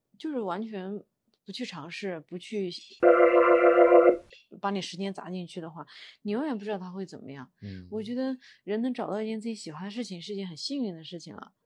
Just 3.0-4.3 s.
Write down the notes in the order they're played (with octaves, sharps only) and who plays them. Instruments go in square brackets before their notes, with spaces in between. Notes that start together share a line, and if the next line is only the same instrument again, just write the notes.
[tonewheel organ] F4 B4 C5 D5 E5 F5